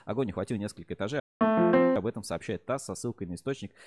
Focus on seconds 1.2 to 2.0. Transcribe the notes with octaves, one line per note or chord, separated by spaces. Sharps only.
A3
F3
C4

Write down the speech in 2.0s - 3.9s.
Об этом сообщает ТАСС со ссылкой на источник